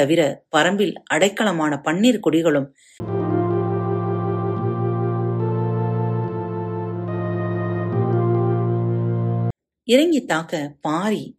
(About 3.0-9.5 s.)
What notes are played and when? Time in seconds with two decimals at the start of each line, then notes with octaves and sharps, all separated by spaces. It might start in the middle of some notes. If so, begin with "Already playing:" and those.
Already playing: A2 F3
3.08 G4
3.20 D#4
3.30 F4
3.51 G4
4.57 A#2 F3
5.40 A4
6.24 A2 F3
7.08 D#5
7.92 A#2 F3 G4
8.13 F4
8.35 G4